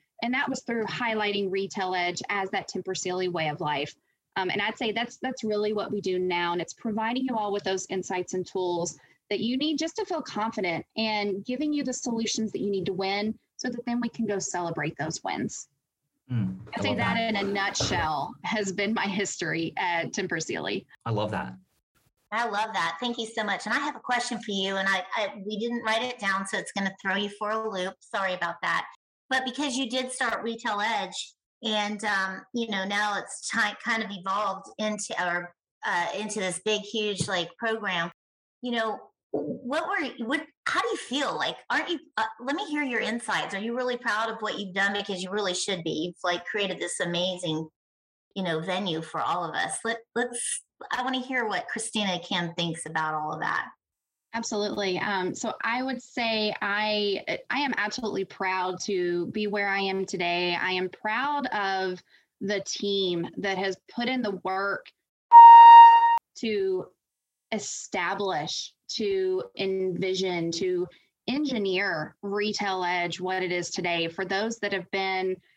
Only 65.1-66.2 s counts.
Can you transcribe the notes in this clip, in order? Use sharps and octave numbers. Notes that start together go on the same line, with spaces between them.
A#5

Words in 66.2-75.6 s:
to establish, to envision, to engineer retail edge what it is today for those that have been